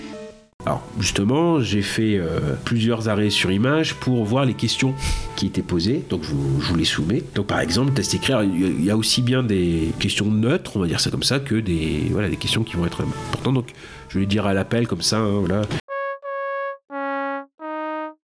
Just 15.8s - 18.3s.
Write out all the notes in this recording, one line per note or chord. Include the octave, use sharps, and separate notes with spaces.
C#5
C#5
C#4
D#4